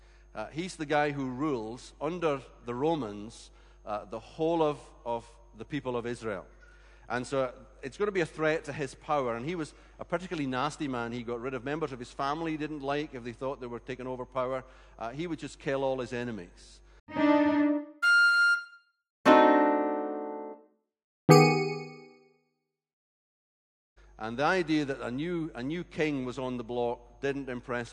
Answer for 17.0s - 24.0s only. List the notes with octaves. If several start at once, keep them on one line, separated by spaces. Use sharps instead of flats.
D4 D#4
F6
A3 C4 D4 D#4 F#4
D#3 B3 G4 G#4 C#7 D#7